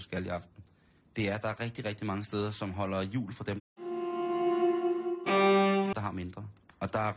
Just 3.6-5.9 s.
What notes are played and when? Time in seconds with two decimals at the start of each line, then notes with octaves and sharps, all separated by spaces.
3.82 F4 F#4
5.26 G3 G4